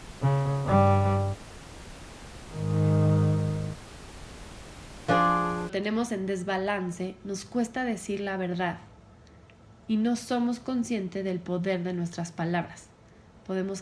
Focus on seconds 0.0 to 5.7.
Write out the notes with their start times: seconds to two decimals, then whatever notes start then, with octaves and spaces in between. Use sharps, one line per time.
0.21 C#3
0.63 G2 G3
2.53 G#2 D#3
5.08 F3 D4 G#4 D5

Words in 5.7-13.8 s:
tenemos en desbalance, nos cuesta decir la verdad y no somos conscientes del poder de nuestras palabras. Podemos